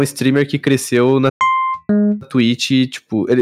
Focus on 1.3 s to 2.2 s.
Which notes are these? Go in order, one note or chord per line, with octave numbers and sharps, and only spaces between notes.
C6
G#3